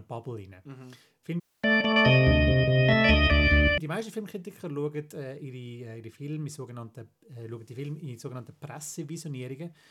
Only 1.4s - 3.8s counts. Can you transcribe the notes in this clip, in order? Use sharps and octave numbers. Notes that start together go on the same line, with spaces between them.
A3 D5
A3 D5
D5
C3 D#5
D2
C3
C3
A3 E5
D5
D2 D#5
D2 D5
D2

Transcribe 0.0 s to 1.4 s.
Bubble rein. Mhm.